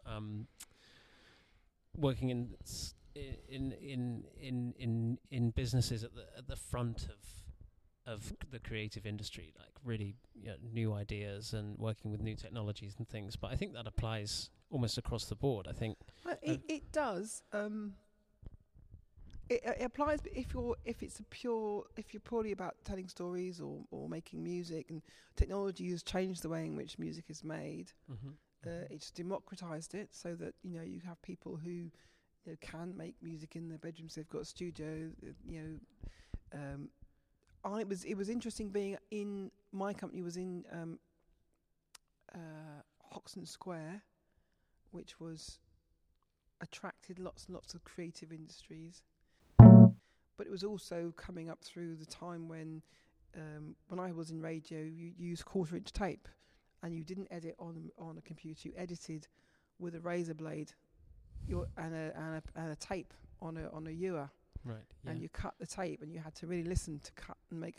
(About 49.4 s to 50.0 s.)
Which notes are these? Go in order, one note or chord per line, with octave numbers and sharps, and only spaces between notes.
A#2 F#3 A3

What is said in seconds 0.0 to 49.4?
um, working in in in in in in businesses at the at the front of of the creative industry, like really you know, new ideas and working with new technologies and things. But I think that applies almost across the board. I think Well, it, it does. Um, it, it applies if you're if it's a pure if you're purely about telling stories or, or making music and technology has changed the way in which music is made. Uh, it's democratized it so that you know you have people who you know, can make music in their bedrooms. They've got a studio. uh, You know, um, I was it was interesting being in my company was in um, uh, Hoxton Square, which was attracted lots and lots of creative industries,